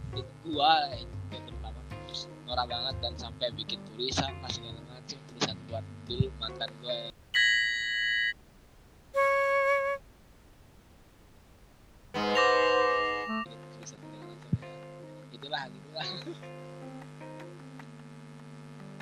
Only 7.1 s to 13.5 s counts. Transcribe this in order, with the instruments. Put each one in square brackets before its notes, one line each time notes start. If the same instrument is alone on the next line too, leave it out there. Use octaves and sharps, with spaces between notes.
[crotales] G#6 A#6 B6 F#7
[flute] C#5
[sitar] G#2 B3 [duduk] G#3
[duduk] C5 [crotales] D6 A#6 F7
[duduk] A3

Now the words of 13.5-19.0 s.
gitu tulisan segala macam ya. itulah gitulah